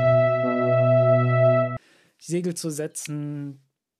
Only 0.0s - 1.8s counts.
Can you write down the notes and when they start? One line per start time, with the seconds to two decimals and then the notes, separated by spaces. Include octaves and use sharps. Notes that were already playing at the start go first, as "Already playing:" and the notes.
Already playing: B2 E5
0.43 B2